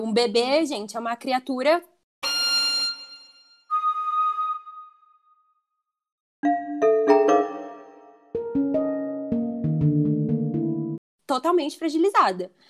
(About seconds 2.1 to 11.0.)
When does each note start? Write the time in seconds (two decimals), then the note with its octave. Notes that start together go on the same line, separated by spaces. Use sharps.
2.23 F6
3.70 D#6
6.43 D4 F5
6.82 A4 E5
7.07 D4 G#4 E5 G5 A#5
7.28 D#4 A#4 B4 C#5 F5 D6
8.35 A#4
8.55 C#4
8.74 D#5
9.32 A#3
9.64 D#3
9.81 D3
10.05 A3
10.29 A#3
10.54 E4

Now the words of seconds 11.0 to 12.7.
totalmente fragilizada.